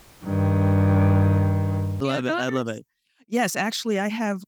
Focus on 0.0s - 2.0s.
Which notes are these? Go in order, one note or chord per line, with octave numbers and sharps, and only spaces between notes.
G2 D#3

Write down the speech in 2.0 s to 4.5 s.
love it. I love it. Yes, actually, I have